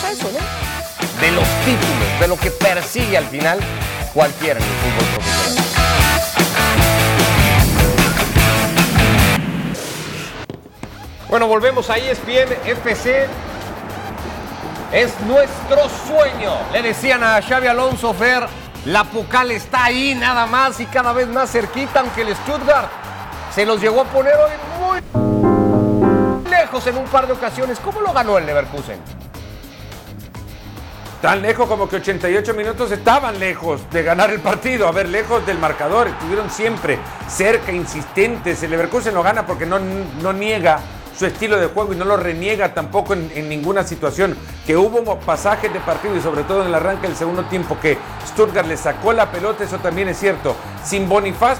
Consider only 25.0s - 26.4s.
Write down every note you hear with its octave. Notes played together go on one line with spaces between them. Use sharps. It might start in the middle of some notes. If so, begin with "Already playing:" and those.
G#2 B2
G3 C4 F4
B2
G3 C4 F4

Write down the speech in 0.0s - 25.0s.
a eso, ¿no? De los títulos, de lo que persigue al final cualquiera en el fútbol profesional. Bueno, volvemos a ESPN FC. Es nuestro sueño. Le decían a Xavi Alonso Fer, la Pocal está ahí nada más y cada vez más cerquita, aunque el Stuttgart se los llegó a poner hoy muy